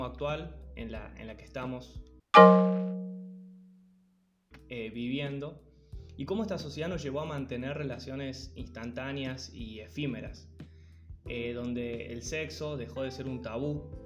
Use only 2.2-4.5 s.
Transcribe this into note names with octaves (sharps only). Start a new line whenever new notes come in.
F#3 A#4 D#5 G#5 D6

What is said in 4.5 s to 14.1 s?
eh, viviendo, y cómo esta sociedad nos llevó a mantener relaciones instantáneas y efímeras, eh, donde el sexo dejó de ser un tabú